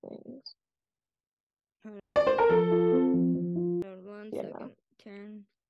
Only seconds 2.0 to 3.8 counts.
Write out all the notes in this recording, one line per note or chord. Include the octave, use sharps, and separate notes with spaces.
D5
C5
A#4
F3 A4
F4
C4
F3
F3
F4